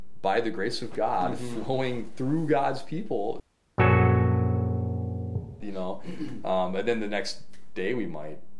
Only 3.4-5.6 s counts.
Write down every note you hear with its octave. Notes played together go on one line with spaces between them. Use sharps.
A#1 F#2 F#3 F#4 A4 G#5